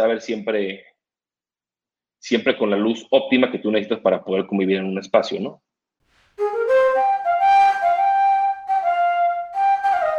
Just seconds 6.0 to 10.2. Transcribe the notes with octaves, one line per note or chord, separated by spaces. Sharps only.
G#4
A#4
C5
G5
F5
G5
F5
G5
G5
F5
G5
G5
F5
D#5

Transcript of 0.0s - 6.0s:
se va a ver siempre siempre con la luz óptima que tú necesitas para poder convivir en un espacio, ¿no?